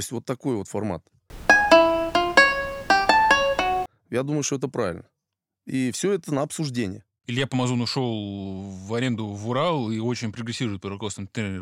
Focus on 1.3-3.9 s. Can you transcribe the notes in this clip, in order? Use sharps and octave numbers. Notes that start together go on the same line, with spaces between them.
G#5
E4
F4
C#5
G4
A5
C#5
F#4